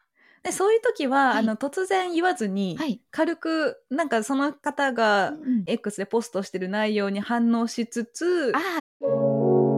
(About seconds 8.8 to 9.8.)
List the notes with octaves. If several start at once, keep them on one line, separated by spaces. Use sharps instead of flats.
C#3 A3 C#4 A#4 C#5
F#4 A#4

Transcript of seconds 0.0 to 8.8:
でそういう時は、はいあの、突然言わずに、はい。軽く、なんかその方がうん X でポストしてる内容に反応しつつ、ああ、